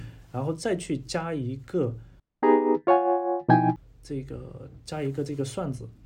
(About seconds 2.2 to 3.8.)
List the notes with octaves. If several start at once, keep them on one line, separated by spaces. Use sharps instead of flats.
B3 D#4 G4 G#4 B4 A#5
F4 C#5 F#5 G#5
B2 F3 D#4 E4 G5 G#5